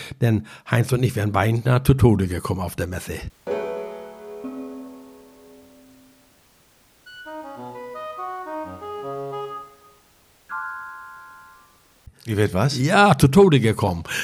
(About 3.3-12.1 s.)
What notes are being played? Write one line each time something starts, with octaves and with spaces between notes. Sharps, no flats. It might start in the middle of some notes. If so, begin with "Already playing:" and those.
F#3 A3 G#4 B4 C#5
C4 D5
F#6
D#4
C#4
B2
B4
D#5
F#4
D#4
F#2
G#4
C#3
G#4
A5 C6 D6 F6 F#6 G#6